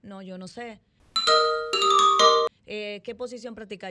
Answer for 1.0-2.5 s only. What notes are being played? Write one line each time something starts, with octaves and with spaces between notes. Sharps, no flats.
E6
A#4 D#5 D#6 F6
G4 E6
D#6
D6
C#6 D#6
A#4 D#5 C6 D6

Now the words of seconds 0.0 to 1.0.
No, yo no sé.